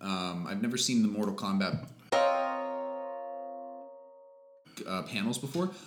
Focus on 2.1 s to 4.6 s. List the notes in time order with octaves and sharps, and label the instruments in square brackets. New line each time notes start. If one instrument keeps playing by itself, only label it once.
[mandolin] C4 F4 [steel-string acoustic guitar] A#4 C#5 D#5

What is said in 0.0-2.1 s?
Um, I've never seen the Mortal Kombat